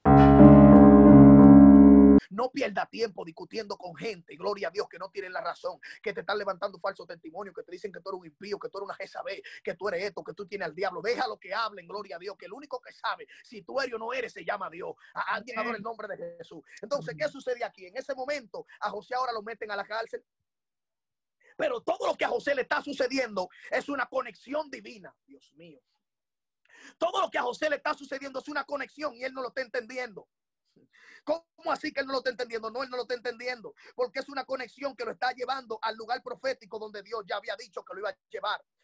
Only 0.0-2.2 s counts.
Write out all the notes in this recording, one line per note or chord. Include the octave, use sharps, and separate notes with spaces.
C#2
C#3 G#3 D4
C#2
C#3 G#3 D4
C#2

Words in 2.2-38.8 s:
No pierda tiempo discutiendo con gente, gloria a Dios, que no tienen la razón, que te están levantando falso testimonio, que te dicen que tú eres un impío, que tú eres una Jezabel, que tú eres esto, que tú tienes al diablo. Déjalo que hablen, gloria a Dios, que el único que sabe si tú eres o no eres se llama Dios. A alguien adora el nombre de Jesús. Entonces, ¿qué sucede aquí? En ese momento, a José ahora lo meten a la cárcel. Pero todo lo que a José le está sucediendo es una conexión divina. Dios mío. Todo lo que a José le está sucediendo es una conexión y él no lo está entendiendo. ¿Cómo así que él no lo está entendiendo? No, él no lo está entendiendo. Porque es una conexión que lo está llevando al lugar profético donde Dios ya había dicho que lo iba a llevar.